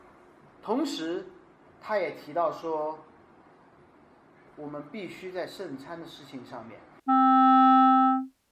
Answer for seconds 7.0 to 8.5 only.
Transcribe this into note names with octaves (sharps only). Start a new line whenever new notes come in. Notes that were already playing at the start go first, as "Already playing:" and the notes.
C4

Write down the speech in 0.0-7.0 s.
同时，他也提到说。我们必须在圣餐的事情上面